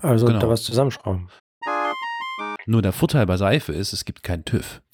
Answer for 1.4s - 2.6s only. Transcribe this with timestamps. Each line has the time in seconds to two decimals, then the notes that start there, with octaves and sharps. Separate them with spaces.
1.62 A#5
1.66 D4 F4 G#4 G#5
1.84 C6
2.02 A#5
2.21 C6
2.39 G#3 D#4 D6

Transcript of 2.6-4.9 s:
Nur der Vorteil bei Seife ist, es gibt keinen TÜV.